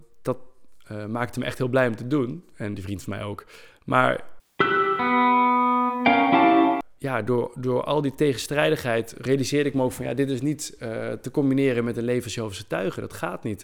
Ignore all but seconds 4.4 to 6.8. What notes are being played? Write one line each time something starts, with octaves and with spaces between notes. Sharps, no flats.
G4 E6 F#6
B3
C#4 A#4 F5 G5
C#4 E4 G4 F5 A5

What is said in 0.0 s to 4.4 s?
dat uh, maakte me echt heel blij om te doen. En die vriend van mij ook. Maar